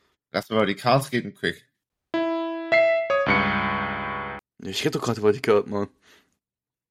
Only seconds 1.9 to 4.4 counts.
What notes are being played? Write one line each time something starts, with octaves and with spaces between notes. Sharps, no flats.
E4
E5 B6 C7
C#5 D#6
C#2 G2 C#7